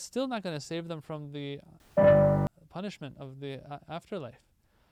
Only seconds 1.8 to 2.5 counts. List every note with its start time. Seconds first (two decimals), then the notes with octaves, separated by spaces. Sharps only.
1.97 G1 G2 G3 D5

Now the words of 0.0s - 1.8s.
still not going to save them from the